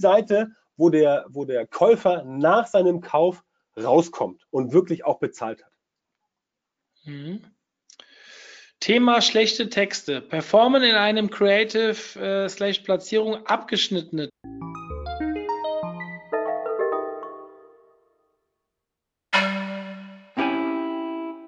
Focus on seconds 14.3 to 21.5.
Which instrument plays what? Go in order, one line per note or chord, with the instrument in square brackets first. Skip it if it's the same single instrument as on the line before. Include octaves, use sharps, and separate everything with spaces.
[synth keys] A1
E3
D#6
D2
F5
D#4
G#4
A#5
D#5
F3
B6
[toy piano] D#4 A4 B4 D#5 E5 A5
E5 F5 G5 C#6
A4 B4
G4 G#4 A#4 D#5 G5
D#4 F4 E5 G5 D#6
C#6
[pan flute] G3
[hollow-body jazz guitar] C4 C#4 E4 G4 C#5 G#5